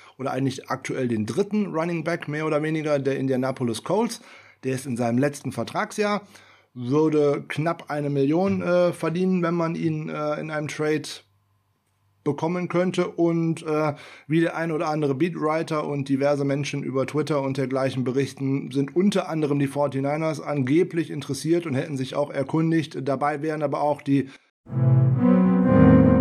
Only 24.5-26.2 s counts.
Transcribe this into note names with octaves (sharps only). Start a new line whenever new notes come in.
A2 C3 E3
F#3 B3 C4
E2 A2 D#3 G3 B3 C4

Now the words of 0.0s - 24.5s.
oder eigentlich aktuell den dritten Running Back mehr oder weniger der Indianapolis Colts. Der ist in seinem letzten Vertragsjahr, würde knapp eine Million äh, verdienen, wenn man ihn äh, in einem Trade bekommen könnte und äh, wie der ein oder andere Beatwriter und diverse Menschen über Twitter und dergleichen berichten, sind unter anderem die 49ers angeblich interessiert und hätten sich auch erkundigt. Dabei wären aber auch die